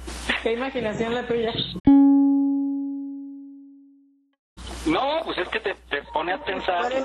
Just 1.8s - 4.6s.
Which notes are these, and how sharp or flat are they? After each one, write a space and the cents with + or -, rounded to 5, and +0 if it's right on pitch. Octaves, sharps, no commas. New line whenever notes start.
C#4 +5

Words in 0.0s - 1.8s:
¿Qué imaginación la tuya?